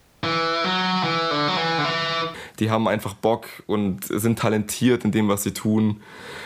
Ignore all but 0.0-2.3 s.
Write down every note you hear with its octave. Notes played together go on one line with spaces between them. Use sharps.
E3
F#3
E3
D3
F#3
E3
D3
E3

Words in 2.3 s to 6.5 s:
die haben einfach Bock und sind talentiert in dem, was sie tun.